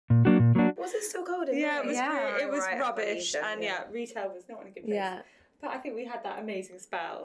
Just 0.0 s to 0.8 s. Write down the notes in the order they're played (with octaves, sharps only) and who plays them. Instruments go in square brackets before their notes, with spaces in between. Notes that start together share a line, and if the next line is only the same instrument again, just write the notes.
[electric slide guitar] A#2
F#3 A#3 D4 F#4
A#2
F#3 A#3 D4 F#4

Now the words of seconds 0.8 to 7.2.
Was it still cold in yeah, it was Yeah. re- it was Right, rubbish, Asia, and yeah. retail was not in a good place. Yeah. But I think we had that amazing spell,